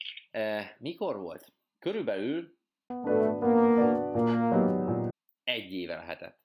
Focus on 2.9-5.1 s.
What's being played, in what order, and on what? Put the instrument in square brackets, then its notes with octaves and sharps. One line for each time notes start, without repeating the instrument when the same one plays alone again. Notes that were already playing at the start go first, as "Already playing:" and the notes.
Already playing: [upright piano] B3
[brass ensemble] A3 [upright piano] D4 F#4 B4 D5
[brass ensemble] A#3 [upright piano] B3
[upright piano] D4 F#4 B4 D5
[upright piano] A#2 [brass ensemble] A#3
[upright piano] F#3 B3 D#4 G4
A#2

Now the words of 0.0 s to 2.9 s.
mikor volt? Körülbelül